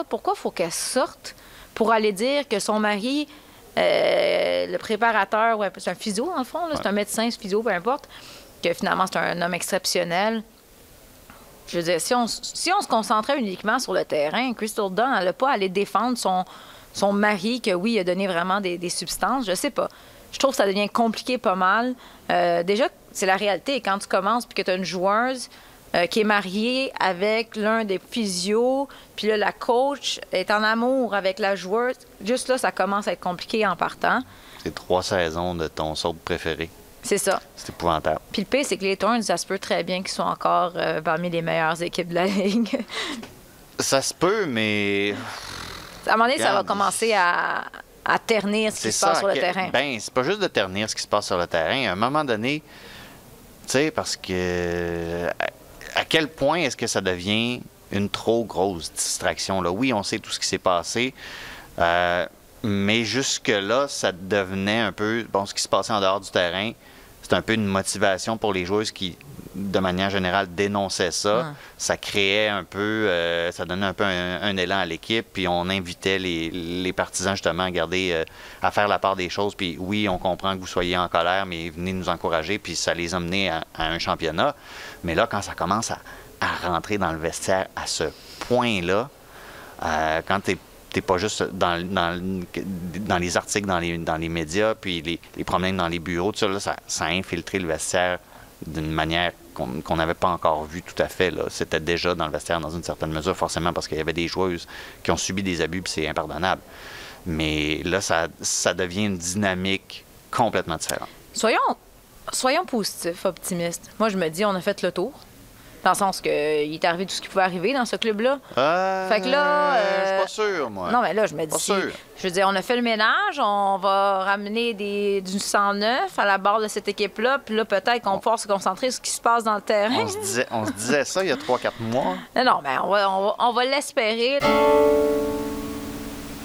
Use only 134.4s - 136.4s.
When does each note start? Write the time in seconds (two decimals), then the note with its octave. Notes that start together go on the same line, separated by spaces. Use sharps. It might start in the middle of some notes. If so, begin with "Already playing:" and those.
134.41 A3 C#4 D4 D5 E5 F5